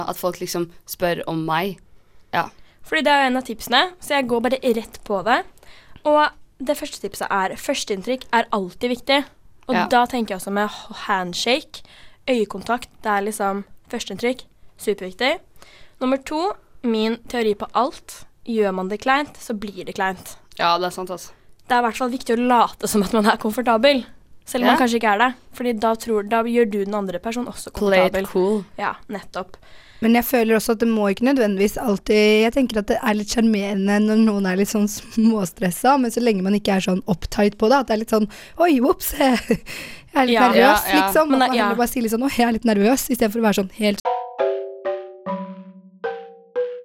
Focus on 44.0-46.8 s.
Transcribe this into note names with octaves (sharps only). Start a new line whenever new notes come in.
B4 C5 F5 F#5 A#5 B5
G4 C5 C#5 E5 G#5
F#4 D5 G5
F#3 G3 B5
A#4 C5 G5
B4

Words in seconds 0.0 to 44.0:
At folk liksom spør om meg. Ja. Fordi det er en av tipsene, så jeg går bare rett på det. Og det første tipset er førsteinntrykk er alltid viktig. Og Ja. da tenker jeg også med handshake, øyekontakt, det er liksom førsteinntrykk. Superviktig. Nummer to, min teori på alt. Gjør man det kleint, så blir det kleint. ja, det er sant, altså. Det er i hvert fall viktig å late som at man er komfortabel. Selv om Ja. man kanskje ikke er det. Fordi da, tror, da gjør du den andre personen også komfortabel. cool. Ja, nettopp. Men jeg føler også at det må ikke nødvendigvis alltid Jeg tenker at det er litt sjarmerende når noen er litt sånn småstressa, men så lenge man ikke er sånn uptight på det, at det er litt sånn Oi, ops, jeg er litt Ja. nervøs, Ja, ja. liksom. Men At man ja. heller bare sier litt sånn Å, jeg er litt nervøs, istedenfor å være sånn helt